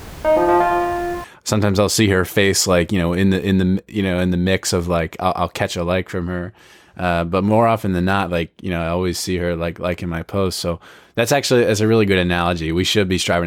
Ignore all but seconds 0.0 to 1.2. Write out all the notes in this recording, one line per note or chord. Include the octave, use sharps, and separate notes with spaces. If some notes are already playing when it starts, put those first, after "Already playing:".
D#4
F3
F3
F4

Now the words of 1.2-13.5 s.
Sometimes I'll see her face like you know in the in the you know in the mix of like I'll, I'll catch a like from her. Uh, but more often than not, like you know, I always see her like liking my posts. So that's actually that's a really good analogy. We should be striving